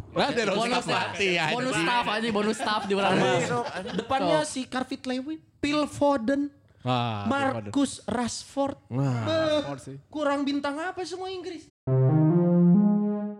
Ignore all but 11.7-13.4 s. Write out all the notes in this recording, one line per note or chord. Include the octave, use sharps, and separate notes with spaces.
C3
D#3
F3
G#3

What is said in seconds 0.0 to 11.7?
Nah, dari Bonus mati ya. bonus staff aja, bonus staff di Depannya si Carvit Lewin, Phil Foden, Wah, Marcus Rashford. Nah, Beuh, kurang bintang apa semua Inggris?